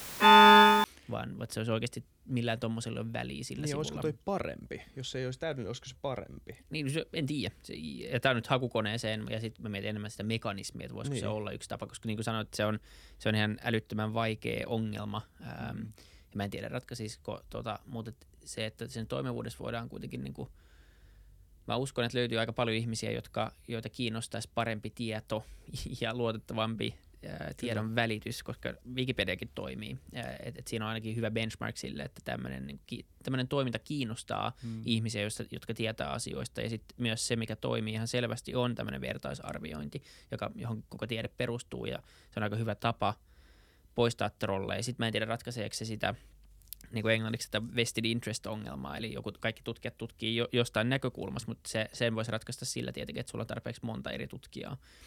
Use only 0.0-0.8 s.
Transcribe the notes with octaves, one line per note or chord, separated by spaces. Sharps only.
G#3 A5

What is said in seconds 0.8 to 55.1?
vaan että se olisi oikeasti millään tuommoisella ole väliä sillä niin, sivulla. olisiko toi parempi? Jos se ei olisi täydellinen, olisiko se parempi? Niin, se, en tiedä. Se, ja tämä on nyt hakukoneeseen ja sitten mä mietin enemmän sitä mekanismia, että voisiko niin. se olla yksi tapa, koska niin kuin sanoit, se on, se on ihan älyttömän vaikea ongelma. Ähm, mm. Ja mä en tiedä ratkaisisiko, tuota, mutta se, että sen toimivuudessa voidaan kuitenkin niin kuin, mä uskon, että löytyy aika paljon ihmisiä, jotka, joita kiinnostaisi parempi tieto ja luotettavampi tiedon Kyllä. välitys, koska Wikipediakin toimii. Et, et siinä on ainakin hyvä benchmark sille, että tämmöinen niin, toiminta kiinnostaa hmm. ihmisiä, joista, jotka tietää asioista. Ja sitten myös se, mikä toimii ihan selvästi, on tämmöinen vertaisarviointi, joka, johon koko tiede perustuu. Ja se on aika hyvä tapa poistaa trolleja. Sitten mä en tiedä, ratkaiseeko se sitä– niin kuin englanniksi sitä vested interest-ongelmaa, eli joku, kaikki tutkijat tutkii jo, jostain näkökulmasta, mutta se, sen voisi ratkaista sillä tietenkin, että sulla on tarpeeksi monta eri tutkijaa,